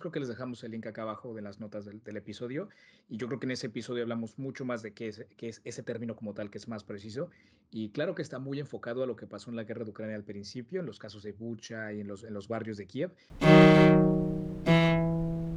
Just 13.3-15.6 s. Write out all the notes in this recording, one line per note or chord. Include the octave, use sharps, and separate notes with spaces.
D#3 F#3
E3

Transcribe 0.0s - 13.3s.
Creo que les dejamos el link acá abajo de las notas del, episodio. Y yo creo que en ese episodio hablamos mucho más de qué es, qué es ese término como tal, que es más preciso. Y claro que está muy enfocado a lo que pasó en la guerra de Ucrania al principio, en los casos de Bucha y en los, en los barrios de Kiev.